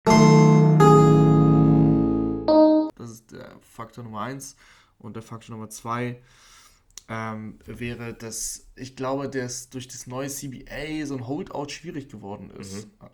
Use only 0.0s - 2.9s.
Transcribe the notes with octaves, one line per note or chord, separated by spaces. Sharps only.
D#3 F#3 A3 C6
A1 G#4
D#4